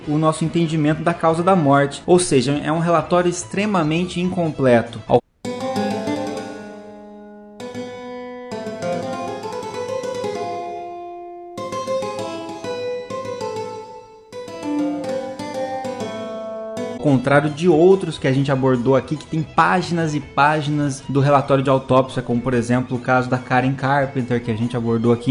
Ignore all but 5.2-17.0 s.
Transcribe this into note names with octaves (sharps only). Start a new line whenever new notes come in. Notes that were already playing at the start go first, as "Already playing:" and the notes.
B3
C4
G#3
A3
D4
C4
A3
G#3
B3
B3
A3
A3
F3
B3
C4
F4
G#4
A4
B4
A4
B4
C5
B4
B4
G#4
F4
C5
C5
C5
G#4
E4
G#4
B4
C5
B4
A4
A4
B4
E4
D4
F3
C4
B3
D4
C4
B3
A3
B3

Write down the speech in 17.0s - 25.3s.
contrário de outros que a gente abordou aqui que tem páginas e páginas do relatório de autópsia, como por exemplo o caso da Karen Carpenter que a gente abordou aqui